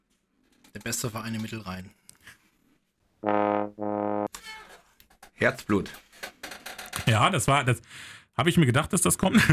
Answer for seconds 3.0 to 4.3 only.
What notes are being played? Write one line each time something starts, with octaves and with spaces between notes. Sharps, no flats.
G#2
G#2